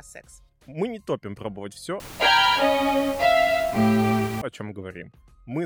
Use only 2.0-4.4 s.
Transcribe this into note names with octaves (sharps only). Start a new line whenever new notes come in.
G5 A#5 B5 F6 G#6
C#4 D#5
E5 F5
A2 G4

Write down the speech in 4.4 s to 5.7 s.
о чем говорим. Мы